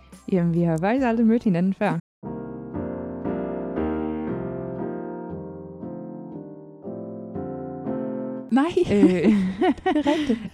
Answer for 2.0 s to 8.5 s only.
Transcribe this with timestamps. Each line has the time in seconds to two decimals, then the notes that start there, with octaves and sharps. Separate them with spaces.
2.23 C2 C3 D#3 A#3
2.74 F2 C3 F3 A#3 D4
3.24 C2 C3 F3 A#3 D4
3.76 D#2 D#3 A#3 D#4 G4
4.27 C2 C3 F3
4.78 F3 A#3 D#4 G4
5.29 F2 D#3 G3
5.80 D3 F3 A3 C4 D#4
6.32 D#3 G3 D4
6.82 A2 F3 C4 G4 D5
7.34 F2 D3 G3 C4 F4
7.84 C3 D#3 A3 C4 F4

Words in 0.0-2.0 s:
Jamen, vi har faktisk aldrig mødt hinanden før.